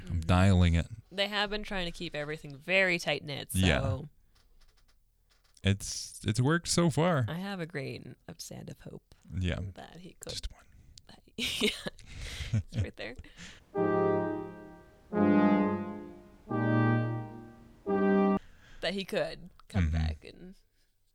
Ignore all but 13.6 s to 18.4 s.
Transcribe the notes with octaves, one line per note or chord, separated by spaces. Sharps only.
G#2 F3 G#3 D#4 G4
G2 F3 G#3
A#2 G#3 D#4 G4
G2 G3 C4 D#4 G4